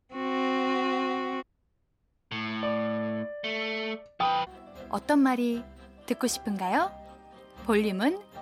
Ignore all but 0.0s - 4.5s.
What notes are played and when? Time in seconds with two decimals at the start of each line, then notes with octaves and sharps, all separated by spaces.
0.14 C4 F#4
2.31 A2
2.63 D5
3.44 A3
4.20 F3 B4 G5 D#6